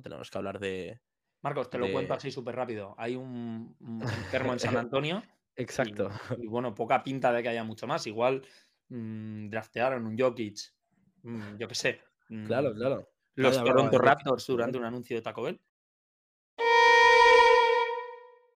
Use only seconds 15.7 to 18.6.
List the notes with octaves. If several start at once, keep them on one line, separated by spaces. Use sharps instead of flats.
A#4 B4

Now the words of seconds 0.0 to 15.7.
Tenemos que hablar de. Marcos, te lo cuento así súper rápido. Hay un, un enfermo en San Antonio. Exacto. Y, y bueno, poca pinta de que haya mucho más. Igual mm, draftearon un Jokic, yo qué sé. mm, Claro, claro. Los Toronto Raptors durante un anuncio de Taco Bell.